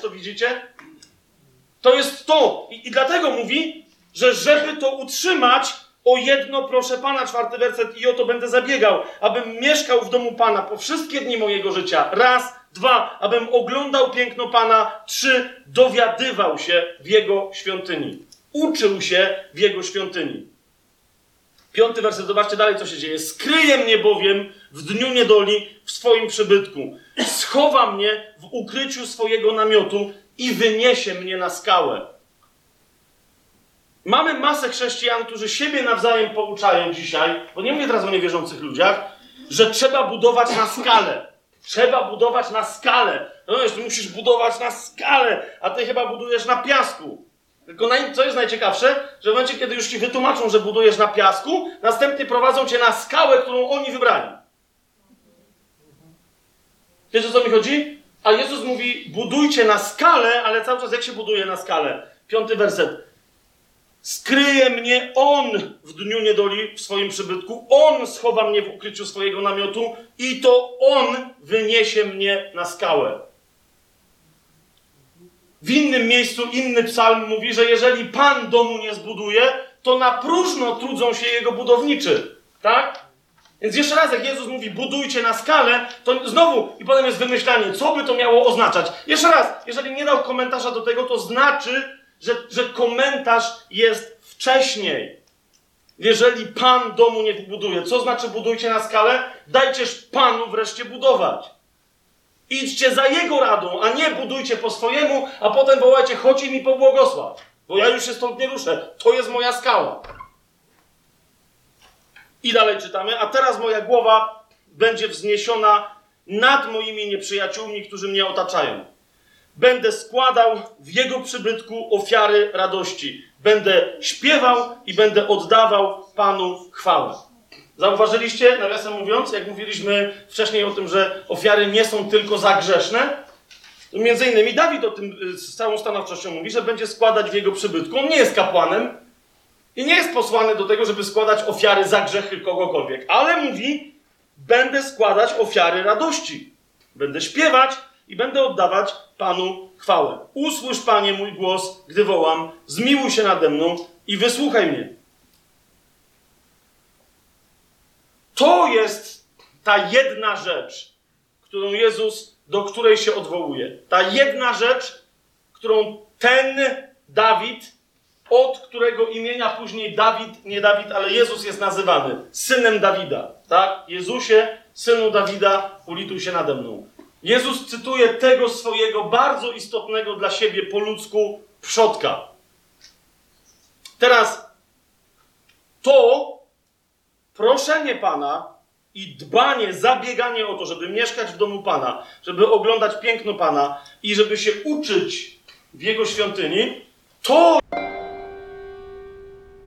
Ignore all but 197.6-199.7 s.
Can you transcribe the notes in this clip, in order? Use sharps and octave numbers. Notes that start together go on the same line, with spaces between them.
F#4 G4 F5 G5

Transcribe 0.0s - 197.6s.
to widzicie? To jest to. I, I dlatego mówi, że żeby to utrzymać, o jedno proszę Pana, czwarty werset, i o to będę zabiegał, abym mieszkał w domu Pana po wszystkie dni mojego życia. Raz, dwa, abym oglądał piękno Pana. Trzy, dowiadywał się w Jego świątyni. Uczył się w Jego świątyni. Piąty werset, zobaczcie dalej, co się dzieje. Skryje mnie bowiem w dniu niedoli w swoim przybytku. Schowa mnie w ukryciu swojego namiotu i wyniesie mnie na skałę. Mamy masę chrześcijan, którzy siebie nawzajem pouczają dzisiaj, bo nie mówię teraz o niewierzących ludziach, że trzeba budować na skalę. Trzeba budować na skalę. No wiesz, musisz budować na skalę, a ty chyba budujesz na piasku. Tylko naj, co jest najciekawsze, że w momencie, kiedy już ci wytłumaczą, że budujesz na piasku, następnie prowadzą cię na skałę, którą oni wybrali. Wiesz o co mi chodzi? A Jezus mówi, budujcie na skalę, ale cały czas jak się buduje na skalę? Piąty werset. Skryje mnie On w dniu niedoli w swoim przybytku. On schowa mnie w ukryciu swojego namiotu i to On wyniesie mnie na skałę. W innym miejscu inny psalm mówi, że jeżeli Pan domu nie zbuduje, to na próżno trudzą się jego budowniczy. Tak? Więc jeszcze raz, jak Jezus mówi, budujcie na skalę, to znowu, i potem jest wymyślanie, co by to miało oznaczać. Jeszcze raz, jeżeli nie dał komentarza do tego, to znaczy, że, że komentarz jest wcześniej. Jeżeli Pan domu nie buduje, co znaczy budujcie na skalę? Dajcież Panu wreszcie budować. Idźcie za Jego radą, a nie budujcie po swojemu, a potem wołajcie, chodź i mi pobłogosław, bo ja już się stąd nie ruszę. To jest moja skała. I dalej czytamy, a teraz moja głowa będzie wzniesiona nad moimi nieprzyjaciółmi, którzy mnie otaczają. Będę składał w jego przybytku ofiary radości. Będę śpiewał i będę oddawał Panu chwałę. Zauważyliście, nawiasem mówiąc, jak mówiliśmy wcześniej o tym, że ofiary nie są tylko za grzeszne, to między innymi Dawid o tym y, z całą stanowczością mówi, że będzie składać w jego przybytku. On nie jest kapłanem i nie jest posłany do tego, żeby składać ofiary za grzechy kogokolwiek, ale mówi, będę składać ofiary radości. Będę śpiewać i będę oddawać Panu chwałę. Usłysz, Panie, mój głos, gdy wołam, zmiłuj się nade mną i wysłuchaj mnie. To jest ta jedna rzecz, którą Jezus, do której się odwołuje. Ta jedna rzecz, którą ten Dawid, od którego imienia później Dawid, nie Dawid, ale Jezus jest nazywany synem Dawida. Tak? Jezusie, synu Dawida, ulituj się nade mną. Jezus cytuje tego swojego bardzo istotnego dla siebie po ludzku przodka. Teraz to proszenie Pana i dbanie, zabieganie o to, żeby mieszkać w domu Pana, żeby oglądać piękno Pana i żeby się uczyć w Jego świątyni, to